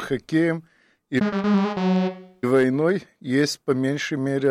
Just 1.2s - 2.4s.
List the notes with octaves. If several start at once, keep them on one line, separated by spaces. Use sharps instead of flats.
G#3
G3
G#3
G3
G#3
F#3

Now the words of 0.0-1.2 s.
хоккеем и